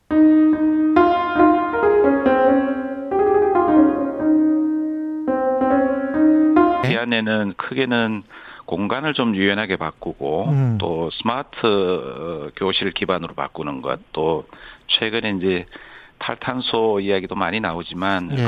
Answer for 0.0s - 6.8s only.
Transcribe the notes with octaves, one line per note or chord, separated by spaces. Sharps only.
D#4
D#4
F4
D#4
F4
A#4
G#4
C#4
C4
C#4
G4
G#4
G4
G#4
G4
F4
D#4
C#4
C#4
D#4
C4
C4
C#4
D#4
F4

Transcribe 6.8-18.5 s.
여기 안에는 크게는 공간을 좀 유연하게 바꾸고 음. 또 스마트 어, 교실 기반으로 바꾸는 것 또 최근에 이제 탈탄소 이야기도 많이 나오지만 예.